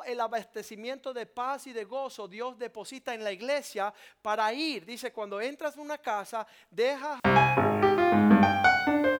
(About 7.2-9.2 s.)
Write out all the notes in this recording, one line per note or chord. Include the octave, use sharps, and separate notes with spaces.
C2
G#5
G#1
G4
F4
G#2
G2
G5
F#5
D4
C5